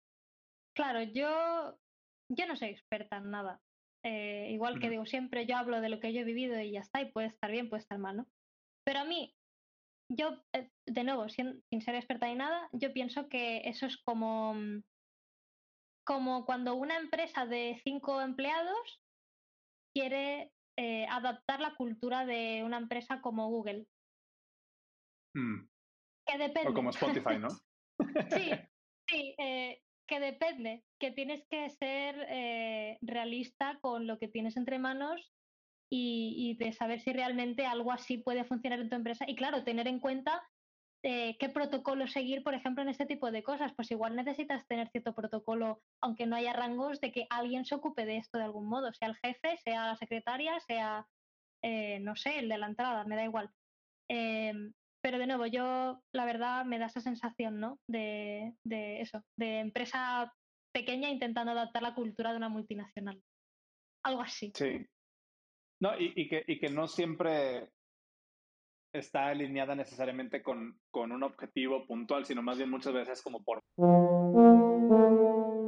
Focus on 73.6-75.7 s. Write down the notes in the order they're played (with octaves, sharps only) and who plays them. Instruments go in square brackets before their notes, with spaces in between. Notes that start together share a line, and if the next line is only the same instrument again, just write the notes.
[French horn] F3
A#3
A3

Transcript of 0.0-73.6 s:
Claro, yo, yo no soy experta en nada. Eh, igual que digo siempre, yo hablo de lo que yo he vivido y ya está, y puede estar bien, puede estar mal, ¿no? Pero a mí, yo, eh, de nuevo, sin, sin ser experta en nada, yo pienso que eso es como, como cuando una empresa de cinco empleados quiere eh, adaptar la cultura de una empresa como Google. Mm. Que depende. O como Spotify, ¿no? sí, sí, eh, que depende, que tienes que ser eh, realista con lo que tienes entre manos y, y, de saber si realmente algo así puede funcionar en tu empresa. Y claro, tener en cuenta eh, qué protocolo seguir, por ejemplo, en este tipo de cosas. Pues igual necesitas tener cierto protocolo, aunque no haya rangos, de que alguien se ocupe de esto de algún modo, sea el jefe, sea la secretaria, sea, eh, no sé, el de la entrada, me da igual. Em, pero de nuevo, yo la verdad me da esa sensación, ¿no? De, eso, de empresa pequeña intentando adaptar la cultura de una multinacional. Algo así. Sí. No, y que no siempre está alineada necesariamente con, con, un objetivo puntual, sino más bien muchas veces como por